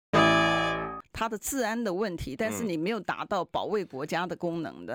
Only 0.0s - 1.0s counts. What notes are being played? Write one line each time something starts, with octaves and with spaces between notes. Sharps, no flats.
A1 E4 D5 G#5 D#6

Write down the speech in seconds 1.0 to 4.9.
它的治安的问题，但是你没有达到保卫国家的功能的。